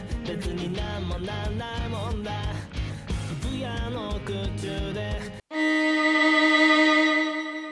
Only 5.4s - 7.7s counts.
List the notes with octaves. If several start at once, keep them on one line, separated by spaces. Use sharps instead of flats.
D#4 B6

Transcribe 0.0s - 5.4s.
別になんもなんないもんだ。渋谷の空中で